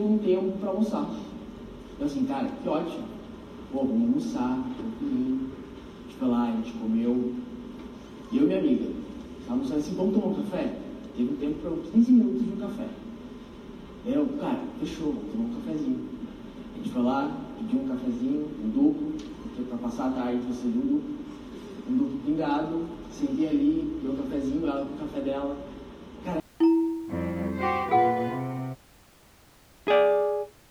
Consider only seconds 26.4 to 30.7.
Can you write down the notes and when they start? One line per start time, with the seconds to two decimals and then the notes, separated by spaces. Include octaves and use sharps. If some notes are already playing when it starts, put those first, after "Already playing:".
26.60 E4 A#5
27.10 F2 G3
27.56 F#4 G4 C5
27.91 A#2 F4 G#4 B4 F#5
28.31 C3
29.88 G#4 D5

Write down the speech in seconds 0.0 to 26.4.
um tempo para almoçar. Eu assim, cara, que ótimo pô, vamos almoçar, tranquilinho. A gente foi lá, a gente comeu. E eu e minha amiga, almoçando assim, vamos tomar um café? Teve um tempo para uns 15 minutos de um café. Eu, cara, fechou, vamos tomar um cafezinho. A gente foi lá, pediu um cafezinho, um duplo, porque para passar a tarde você viu duplo, um duplo pingado, sentei ali, deu um cafezinho, ela com o café dela. Cara,